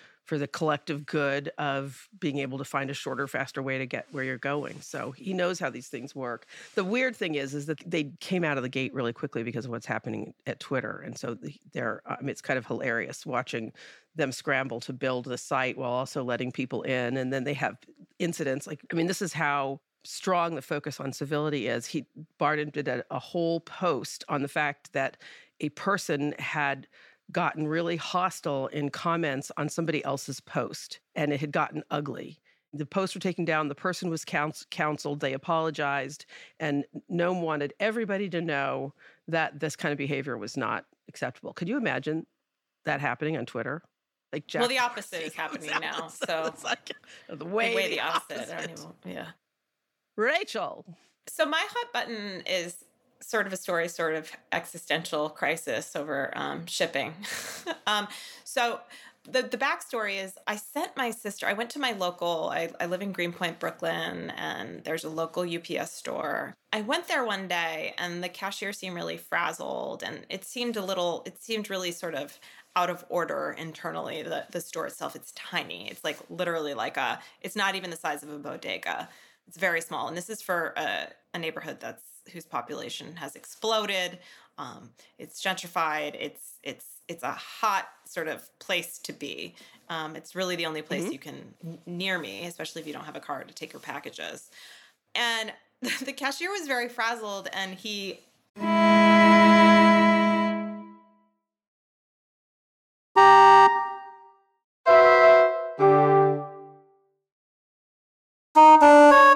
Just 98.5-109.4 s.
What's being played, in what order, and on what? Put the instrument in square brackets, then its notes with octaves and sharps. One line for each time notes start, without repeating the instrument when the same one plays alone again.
[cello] G#3 E4
[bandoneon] G4 A#5
[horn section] F#4 B4 C5 E5
D3 G4
[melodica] D#4
D4
C#5